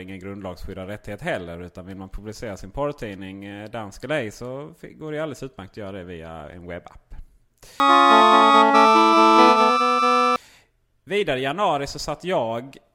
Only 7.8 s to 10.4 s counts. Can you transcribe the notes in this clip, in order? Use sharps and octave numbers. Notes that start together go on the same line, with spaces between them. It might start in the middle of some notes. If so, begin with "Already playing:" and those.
Already playing: C#4 C#6 D#6
F4
A3
C#4
A3
A3 D6 E6
E4
A3
B3
B3
B3
B3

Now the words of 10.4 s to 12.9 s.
Vidare i januari så satt jag